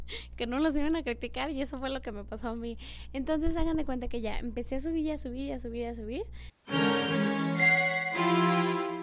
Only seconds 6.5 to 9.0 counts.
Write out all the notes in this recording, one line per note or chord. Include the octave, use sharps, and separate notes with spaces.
G#2 D3 C#4 A#4 F6 G6
E3 G#3 C#4
C#5 F#5 B6 C7
F3 E4 F4 G4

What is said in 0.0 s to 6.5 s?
que no los iban a criticar y eso fue lo que me pasó a mí. Entonces hagan de cuenta que ya empecé a subir, a subir, a subir, a subir